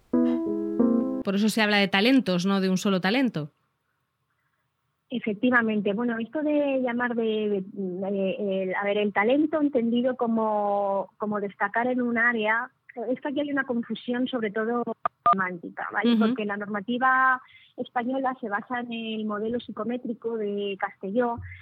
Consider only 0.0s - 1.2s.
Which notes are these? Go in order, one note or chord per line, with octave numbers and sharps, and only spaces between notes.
B3 E4
G#3
A#3 C4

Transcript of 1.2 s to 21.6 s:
Por eso se habla de talentos, no de un solo talento. Efectivamente, bueno, esto de llamar de, a ver, el talento entendido como, como destacar en un área, es que aquí hay una confusión sobre todo romántica, ¿vale? Porque la normativa española se basa en el modelo psicométrico de Castelló,